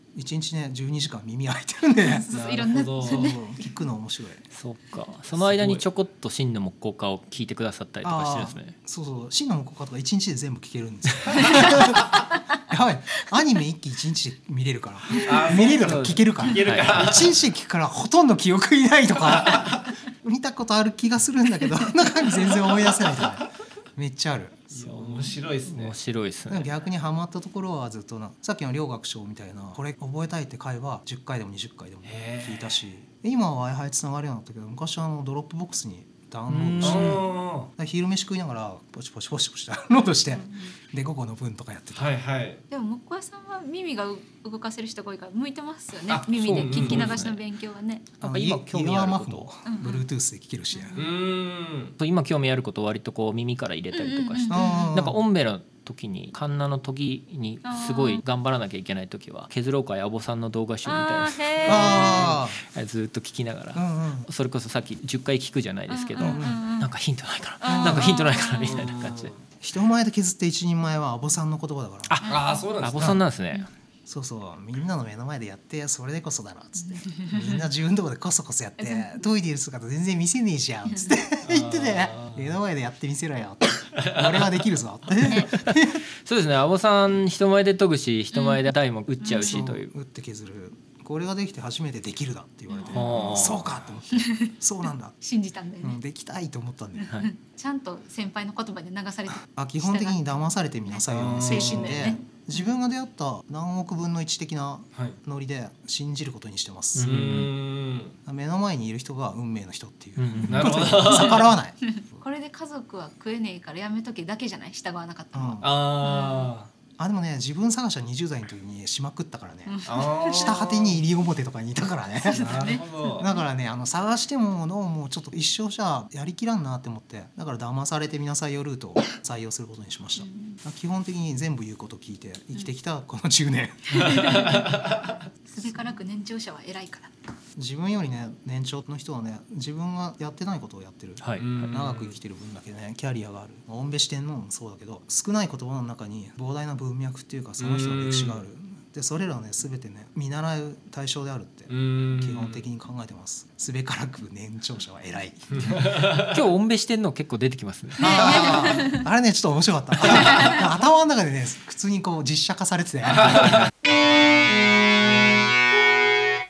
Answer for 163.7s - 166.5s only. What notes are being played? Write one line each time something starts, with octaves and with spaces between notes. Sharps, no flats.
D4 F#4 B4
G#3
G#4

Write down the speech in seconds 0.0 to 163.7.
一日ね12時間耳開いてるんで そうそうないろんな聞くの面白い。そっか。その間にちょこっと真の木工家を聞いてくださったりとかしてるんですね。そうそう真の木工家とか一日で全部聞けるんですよ。やばい。アニメ一期一日で見れるから。見れるから聞けるから。聞けるから一日で聞くからほとんど記憶にないとか。見たことある気がするんだけど中身全然思い出せないとか。めっちゃある面白いですね。面白いですね。逆にハマったところはずっとなさっきの両学長みたいなこれ覚えたいって回は10回でも20回でも聞いたし今は w i f i つながるようになったけど昔はあのドロップボックスにダウンロードして。昼飯食いながらポチポチポチポチダウンロードしてで午後の分とかやってーた、はいはい。でも木工屋さんは耳がう動かせる人が多いから向いてますよね。あ耳で聞き流しの勉強はね。あのなんか今イ興味あること。Bluetooth で聞けるし、うーん今興味あることを割とこう耳から入れたりとかして、うんうんうん。あーなんかオンベの時にカンナの時にすごい頑張らなきゃいけない時は削ろうかやぼさんの動画集みたいな ずーっと聞きながら、ーうんうんそれこそさっき10回聞くじゃないですけど、うんうんうんなんかヒントないかななんかヒントないかなみたいな感じ。で人前で削って一人前はアボさんの言葉だから。ああそうなんですラボさんなんですね、そうそう。みんなの目の前でやってそれでこそだろっつって。みんな自分のとこでこそこそやってトイレいる姿全然見せねえじゃんっつって。言ってて目の前でやってみせろよって。俺はできるぞって。そうですね。アボさん人前で研ぐし人前で台も打っちゃうしという、打って削るこれができて初めてできるだって言われて、うんそうかって思って。そうなんだ、信じたんだよね。うん、できたいと思ったんだよ、はい。ちゃんと先輩の言葉で流されてあ基本的に騙されてみなさいようんの精神で、ね。自分が出会った何億分の1的なはい。ノリで信じることにしてまうす、ーんうん。目の前にいる人が運命の人っていう、うん。う んなるほど。逆らわない、これで家族は食えねえからやめとけだけじゃない？従わなかったのは、うん。あ あでもね自分探しは20代の時にしまくったからね、下果てに西表とかにいたからねだからねあの探してもどうもちょっと一生じゃやりきらんなって思ってだから騙されてみなさいよルートを採用することにしまし た、基本的に全部言うこと聞いて生きてきたこの10年 すべからく年長者は偉いから。自分よりね年長の人はね自分がやってないことをやってる、はい、うん長く生きてる分だけねキャリアがある。おんべ四天王もそうだけど少ない言葉の中に膨大な文脈っていうかその人の歴史がある。でそれらはね全てね見習う対象であるってうん。基本的に考えてます。すべからく年長者は偉い。今日おんべしてんの結構出てきますね。あれねちょっと面白かった。頭の中でね普通にこう実写化されてて